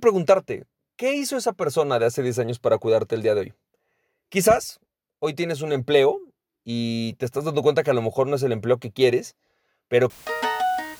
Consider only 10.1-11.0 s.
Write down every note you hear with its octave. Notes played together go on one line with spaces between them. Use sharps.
A#4 D#5
A4 D#5 F#5 A#5
F#5
D#4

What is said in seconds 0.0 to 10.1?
preguntarte, ¿qué hizo esa persona de hace 10 años para cuidarte el día de hoy? Quizás hoy tienes un empleo y te estás dando cuenta que a lo mejor no es el empleo que quieres, pero